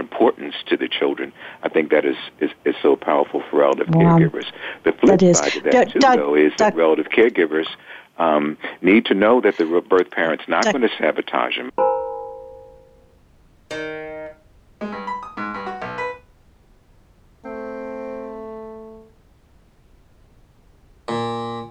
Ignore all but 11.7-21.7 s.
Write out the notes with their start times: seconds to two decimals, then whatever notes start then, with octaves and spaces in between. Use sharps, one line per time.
11.78 F4 A#4 C5 G#5 A#5 B5
13.71 D#3
14.81 G#3
14.92 G2
15.07 B5
15.23 D#6
15.37 G#2
15.54 G2
15.66 F#4
15.82 B1
15.98 B4
17.45 A3 C4
21.08 A#2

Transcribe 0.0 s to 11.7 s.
importance to the children. I think that is is, is so powerful for relative caregivers. The flip side of that too, though, is that relative caregivers um, need to know that the birth parent's not going to sabotage them